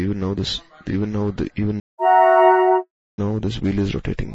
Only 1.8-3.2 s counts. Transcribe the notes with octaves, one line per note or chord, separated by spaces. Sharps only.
F#4 E5 A#5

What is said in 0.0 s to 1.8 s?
even now this, even now the, even